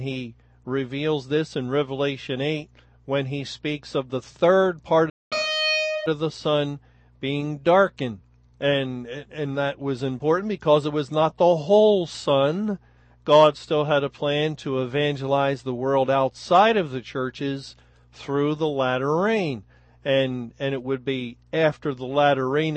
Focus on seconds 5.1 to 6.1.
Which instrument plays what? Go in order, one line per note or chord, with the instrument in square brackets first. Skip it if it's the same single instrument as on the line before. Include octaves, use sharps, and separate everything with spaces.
[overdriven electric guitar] D#5